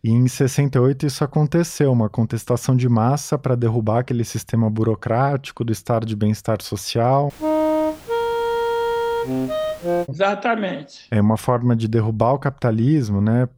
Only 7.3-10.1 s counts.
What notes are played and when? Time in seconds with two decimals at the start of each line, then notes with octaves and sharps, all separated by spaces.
7.42 D#4
8.09 A#4
9.23 C3
9.49 D#5
9.82 F3